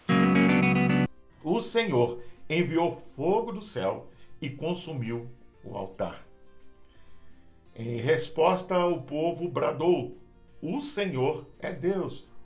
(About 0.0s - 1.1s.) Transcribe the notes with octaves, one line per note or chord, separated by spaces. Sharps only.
C#2 C#3 F#3 A#3
B3
A#3 C#4
B3 D4
B3
B3
B3 D4